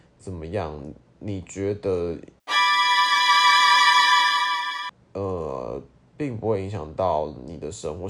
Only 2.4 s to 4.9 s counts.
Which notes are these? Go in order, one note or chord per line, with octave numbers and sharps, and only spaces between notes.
B5 D6 G#6 A6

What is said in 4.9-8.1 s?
呃，并不会影响到你的生活。